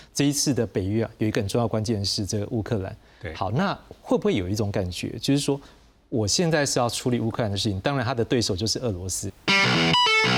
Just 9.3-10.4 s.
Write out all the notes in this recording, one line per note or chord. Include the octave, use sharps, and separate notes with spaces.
G3
B1
E2
B5
A4
B1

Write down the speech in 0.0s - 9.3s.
这一次的北约啊，有一个很重要关键是这个乌克兰。对，好，那会不会有一种感觉，就是说？我现在是要处理乌克兰的事情，当然他的对手就是俄罗斯。